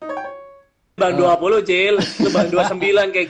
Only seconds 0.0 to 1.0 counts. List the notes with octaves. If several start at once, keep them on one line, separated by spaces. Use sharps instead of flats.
D#4
C#5
G5
C#5